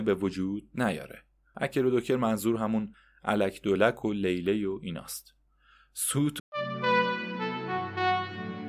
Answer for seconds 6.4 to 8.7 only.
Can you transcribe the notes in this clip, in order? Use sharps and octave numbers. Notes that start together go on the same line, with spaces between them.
C3 F#3 A3 D5
B4
C3 F#3 B3 E4
A4
G2 E3 G3 F#4
F#4
A2 F#3 A3 D4